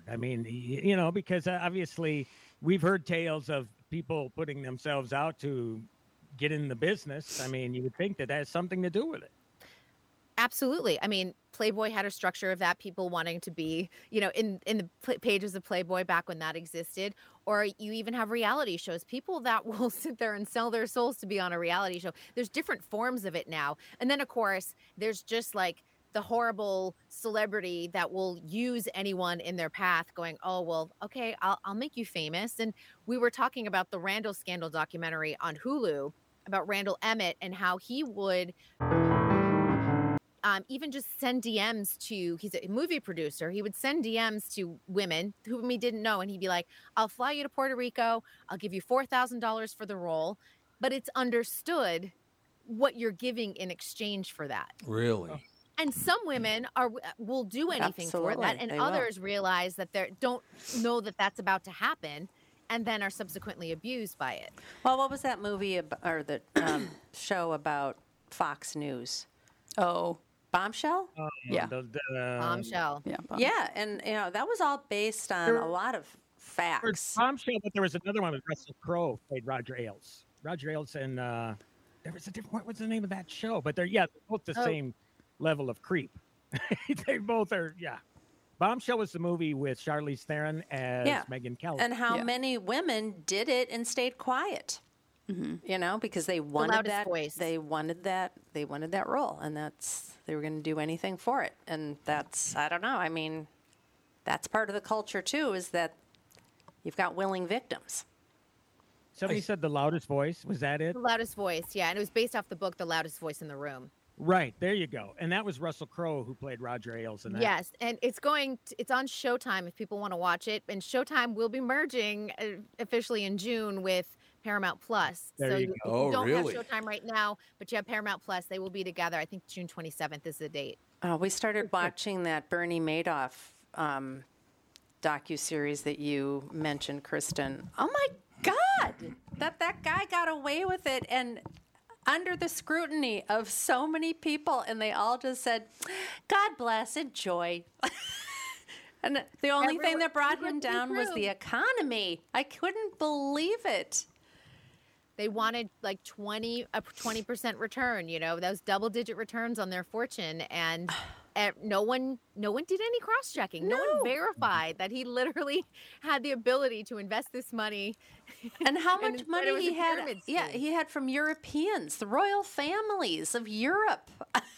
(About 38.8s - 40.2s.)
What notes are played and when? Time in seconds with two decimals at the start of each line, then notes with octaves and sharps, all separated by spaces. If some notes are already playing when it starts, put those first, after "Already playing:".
Already playing: E1
38.91 E3
39.11 A2
39.30 G3
39.49 D#3
39.68 A1
39.87 D3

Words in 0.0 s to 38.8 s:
I mean, you know, because uh, obviously we've heard tales of people putting themselves out to get in the business. I mean, you would think that that has something to do with it. Absolutely. I mean, Playboy had a structure of that people wanting to be, you know, in in the pages of Playboy back when that existed, or you even have reality shows. People that will sit there and sell their souls to be on a reality show. There's different forms of it now. And then of course, there's just like the horrible celebrity that will use anyone in their path going oh well okay I'll, I'll make you famous and we were talking about the randall scandal documentary on hulu about randall emmett and how he would